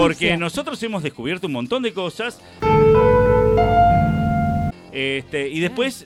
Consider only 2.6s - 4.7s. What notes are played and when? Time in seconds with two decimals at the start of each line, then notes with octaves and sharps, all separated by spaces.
2.62 A1 G2 D3 A4
2.95 B4
3.26 A4
3.57 F5
3.89 G1 F2 E3 A3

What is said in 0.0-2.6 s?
Porque nosotros hemos descubierto un montón de cosas